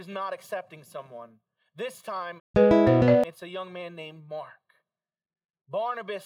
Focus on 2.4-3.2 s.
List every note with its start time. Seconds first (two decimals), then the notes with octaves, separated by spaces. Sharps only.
2.56 G#3 B4
2.71 E4
2.87 B2 C5
3.02 B3
3.08 D5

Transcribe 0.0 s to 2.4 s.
is not accepting someone. This time